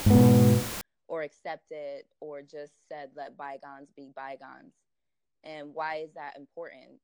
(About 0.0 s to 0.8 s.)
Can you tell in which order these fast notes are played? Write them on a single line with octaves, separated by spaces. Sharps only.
G#2 B3 B2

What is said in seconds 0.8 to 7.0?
or accepted or just said, let bygones be bygones. And why is that important?